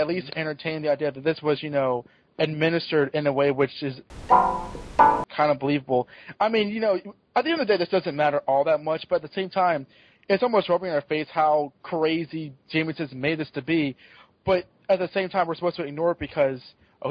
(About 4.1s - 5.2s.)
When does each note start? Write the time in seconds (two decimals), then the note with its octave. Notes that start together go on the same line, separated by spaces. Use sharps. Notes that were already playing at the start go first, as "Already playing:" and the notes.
4.29 F3 G3 B3 A#5
4.99 A1 D4 A4 B4 G#5 A#5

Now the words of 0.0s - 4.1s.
at least entertain the idea that this was you know administered in a way which is